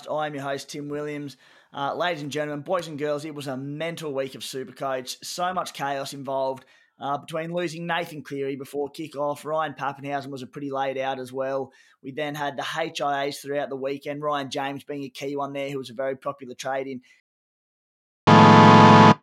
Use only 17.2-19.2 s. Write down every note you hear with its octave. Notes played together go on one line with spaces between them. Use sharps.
A2 D#3 F3 G#3 A3 B3